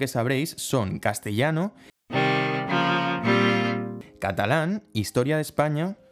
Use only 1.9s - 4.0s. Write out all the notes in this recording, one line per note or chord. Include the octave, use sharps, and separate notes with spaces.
C3 D#3 G3
C#3 F3 A#3
A#2 G3 C4 F4